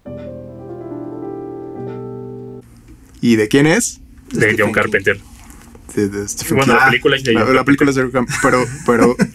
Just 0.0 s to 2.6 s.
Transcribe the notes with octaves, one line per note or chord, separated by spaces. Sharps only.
E1 E2 B2 G3 D5
D5
C5
E4
G4
F4
E4
D4
G4
A4
G4
B1 B2 G3 G4
A4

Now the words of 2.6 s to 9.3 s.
¿Y de quién es? de Stephen John King. Carpenter. De, de Stephen Bueno, King. la película es de John la película es de John pero, pero